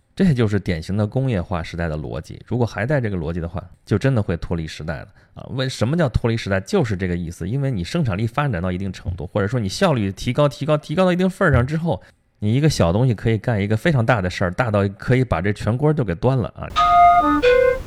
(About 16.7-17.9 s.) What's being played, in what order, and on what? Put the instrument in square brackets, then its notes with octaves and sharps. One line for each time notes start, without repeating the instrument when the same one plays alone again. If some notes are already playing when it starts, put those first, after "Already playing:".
[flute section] F5 [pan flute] D#6
[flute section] D4
[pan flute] B4 [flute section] C5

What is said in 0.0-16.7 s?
这就是典型的工业化时代的逻辑。如果还带这个逻辑的话，就真的会脱离时代了啊！为什么叫脱离时代？就是这个意思。因为你生产力发展到一定程度，或者说你效率提高、提高、提高到一定份儿上之后。你一个小东西可以干一个非常大的事儿，大到可以把这全锅都给端了啊！